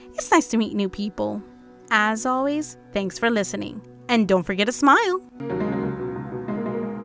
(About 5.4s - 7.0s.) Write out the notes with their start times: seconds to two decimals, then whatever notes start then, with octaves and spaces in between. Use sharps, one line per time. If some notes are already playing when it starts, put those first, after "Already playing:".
Already playing: C#3 A#3
5.50 D#2 F#3
5.60 G#3
5.66 C#3
5.72 F#3
5.83 C#2
5.99 B2
6.16 C#2
6.32 B2
6.48 B1 G#3
6.57 A#3
6.64 B2 G#3
6.74 A#3
6.83 G#3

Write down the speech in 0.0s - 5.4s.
It's nice to meet new people. As always, thanks for listening. And don't forget to smile.